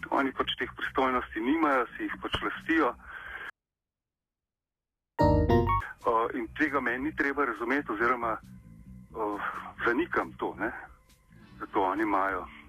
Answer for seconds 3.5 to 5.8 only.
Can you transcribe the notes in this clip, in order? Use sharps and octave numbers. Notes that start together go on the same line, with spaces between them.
G1 D#2 D4 D#4 A#4 A#5
G1 F2 B2 A#3 F4 A#5
G1 A#5 C#6